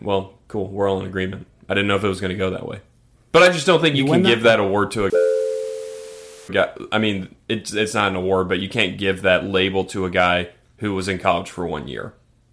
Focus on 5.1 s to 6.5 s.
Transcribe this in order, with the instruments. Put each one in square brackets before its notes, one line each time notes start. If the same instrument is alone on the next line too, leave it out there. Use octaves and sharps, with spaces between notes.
[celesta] A4 C5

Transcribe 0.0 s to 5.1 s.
Well, cool. We're all in agreement. I didn't know if it was going to go that way, but I just don't think you, You can win that give that award to a